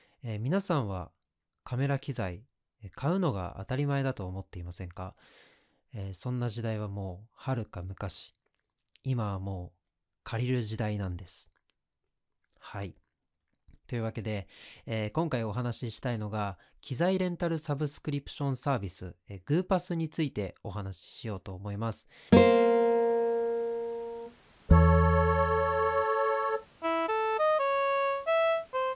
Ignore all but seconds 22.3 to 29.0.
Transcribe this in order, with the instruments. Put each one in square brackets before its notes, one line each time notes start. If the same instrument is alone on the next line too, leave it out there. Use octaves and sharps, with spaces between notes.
[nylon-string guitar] A#3 C5
[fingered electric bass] E2 [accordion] A4 C#5
[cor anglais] E4
A4
D#5
C#5
E5
C5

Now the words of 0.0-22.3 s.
えー皆さんはカメラ機材買うのが当たり前だと思っていませんか、えーそんな時代はもう遥か昔。今はもう借りる時代なんです。はい。というわけで、えー今回お話ししたいのが、機材レンタルサブスクリプションサービス、えー、グーパスについてお話ししようと思います。